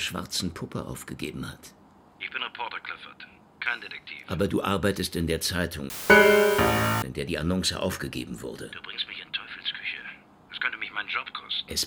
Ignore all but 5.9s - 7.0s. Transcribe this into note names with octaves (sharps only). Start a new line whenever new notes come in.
G3 G#3 F#6 C#7
A1